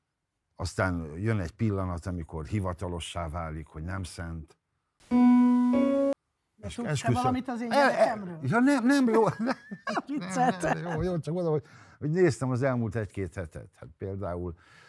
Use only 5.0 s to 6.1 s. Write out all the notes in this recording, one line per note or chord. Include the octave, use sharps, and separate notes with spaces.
B3
C#4